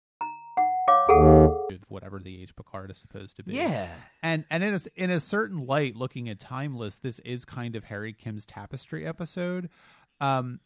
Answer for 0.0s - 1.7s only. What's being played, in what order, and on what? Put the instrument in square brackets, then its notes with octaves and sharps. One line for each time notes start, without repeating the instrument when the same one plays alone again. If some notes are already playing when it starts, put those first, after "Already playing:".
[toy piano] A#5
F#5
C#5 F5 D6
[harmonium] D#2 [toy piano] G#4 A4 F#5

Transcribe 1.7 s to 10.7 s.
of whatever the age picard is supposed to be Yeah. and and in a, in a certain light looking at timeless this is kind of harry kim's tapestry episode um,